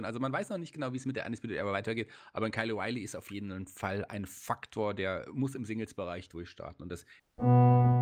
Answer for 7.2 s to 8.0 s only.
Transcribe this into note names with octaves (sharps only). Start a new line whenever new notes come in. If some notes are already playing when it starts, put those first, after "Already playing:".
B2 B3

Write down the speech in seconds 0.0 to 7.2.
Also man weiß noch nicht genau, wie es mit der Undisputed Era weitergeht, aber ein Kyle O'Reilly ist auf jeden Fall ein Faktor, der muss im Singles-Bereich durchstarten und das